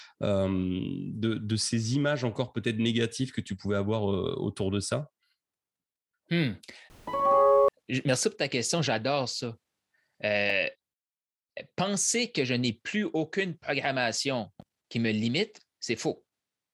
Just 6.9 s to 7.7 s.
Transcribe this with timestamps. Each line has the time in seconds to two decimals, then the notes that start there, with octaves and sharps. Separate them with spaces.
7.07 B5
7.13 C#5
7.19 B5
7.25 G4
7.31 G#4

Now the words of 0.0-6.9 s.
euh, de, de, ces images encore peut-être négatives que tu pouvais avoir euh, autour de ça? Hmm.